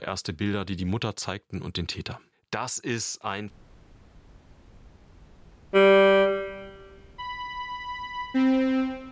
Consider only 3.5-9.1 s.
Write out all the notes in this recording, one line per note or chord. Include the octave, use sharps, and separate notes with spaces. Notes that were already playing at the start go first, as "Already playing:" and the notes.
G3
B5
C4